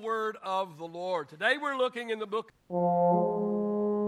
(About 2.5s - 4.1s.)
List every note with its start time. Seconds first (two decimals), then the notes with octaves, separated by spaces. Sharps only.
2.71 F3
3.13 G#3